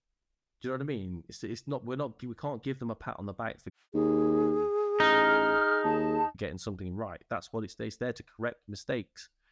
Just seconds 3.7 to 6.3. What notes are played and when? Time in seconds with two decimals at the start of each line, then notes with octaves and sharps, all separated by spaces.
3.94 D#2 G#4
5.00 A1 D#4 F6
5.84 D#2 A5